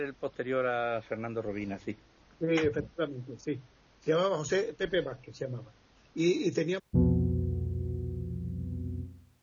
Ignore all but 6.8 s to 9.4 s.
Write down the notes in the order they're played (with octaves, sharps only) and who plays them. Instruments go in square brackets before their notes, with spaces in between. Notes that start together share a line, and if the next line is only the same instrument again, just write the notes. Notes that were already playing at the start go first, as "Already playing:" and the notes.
[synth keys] C2 F2 B2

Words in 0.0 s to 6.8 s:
el posterior a Fernando Robina, sí. Sí, efectivamente, sí. Se llamaba José Pepe Vázquez, se llamaba. Y, tenía